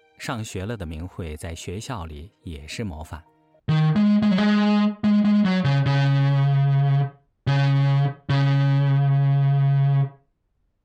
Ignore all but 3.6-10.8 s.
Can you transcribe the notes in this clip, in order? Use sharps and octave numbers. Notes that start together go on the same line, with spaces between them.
D#3
G#3
G#3
F#3
G#3
G#3
G#3
F#3
C#3
C#3
C#3
C#3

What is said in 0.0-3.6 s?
上学了的明慧在学校里也是模范，